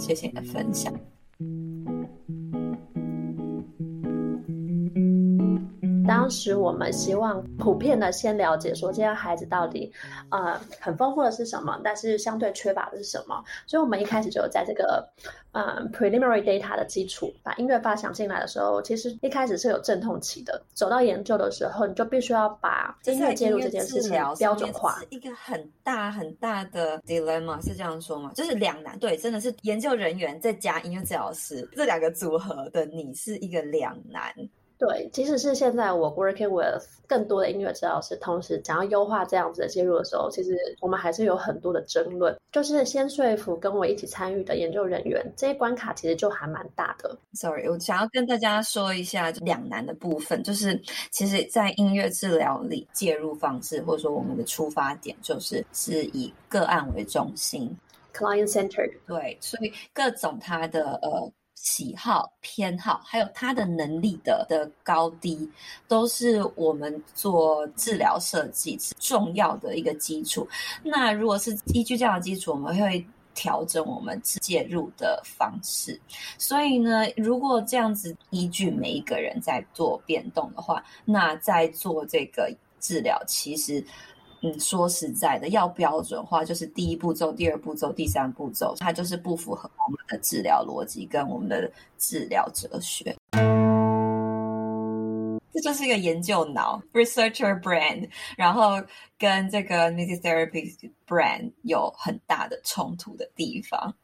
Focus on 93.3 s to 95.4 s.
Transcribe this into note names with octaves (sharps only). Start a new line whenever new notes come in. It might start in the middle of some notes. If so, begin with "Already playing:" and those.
A2 A3